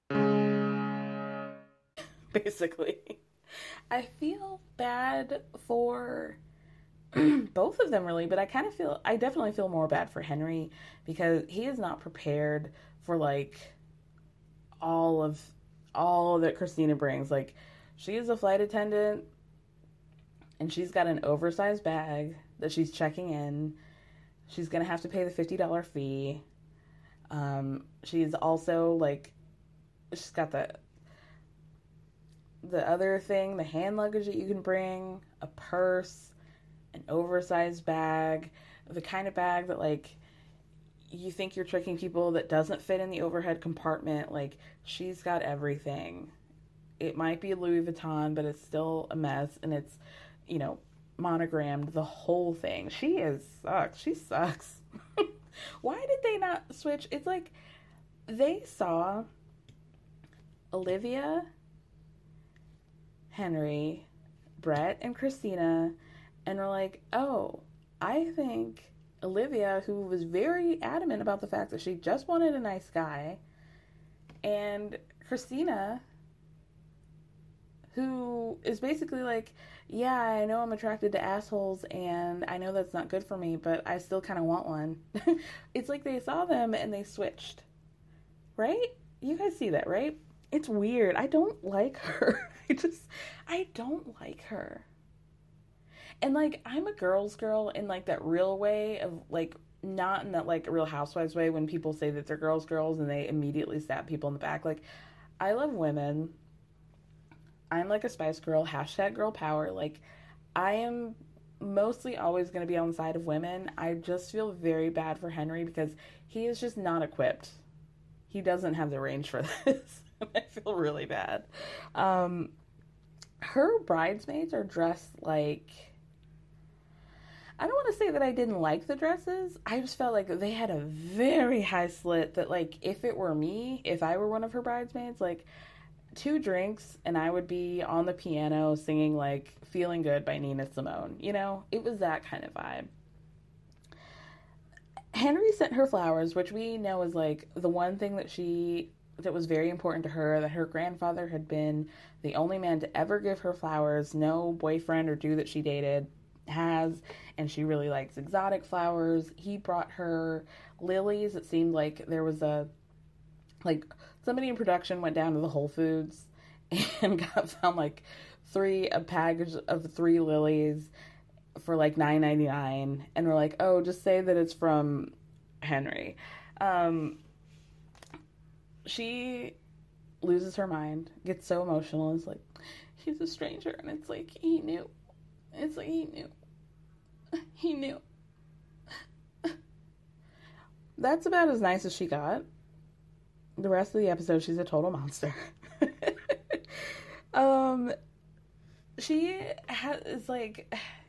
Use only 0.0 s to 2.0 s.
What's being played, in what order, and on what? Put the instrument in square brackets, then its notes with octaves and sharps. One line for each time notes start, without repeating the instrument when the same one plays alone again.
[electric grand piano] C#3 G#3